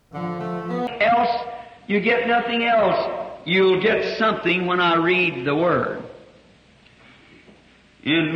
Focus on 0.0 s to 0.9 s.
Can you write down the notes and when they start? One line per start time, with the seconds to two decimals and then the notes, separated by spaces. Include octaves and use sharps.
0.13 D3 F3
0.40 A3
0.69 B3